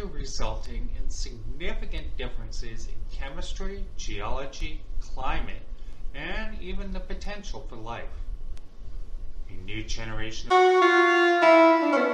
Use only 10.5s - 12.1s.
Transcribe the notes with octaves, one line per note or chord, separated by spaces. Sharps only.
F#4
F4
E4
D4
C#4
B3